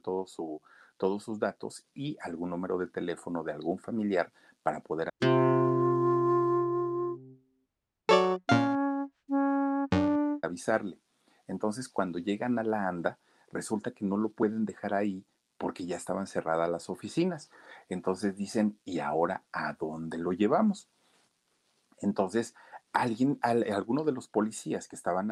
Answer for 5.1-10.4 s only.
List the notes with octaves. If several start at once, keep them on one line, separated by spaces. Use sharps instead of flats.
C3 F4
F#3 A4 C#5 D5
A#2 C#4 F5
C#4
F#2 D4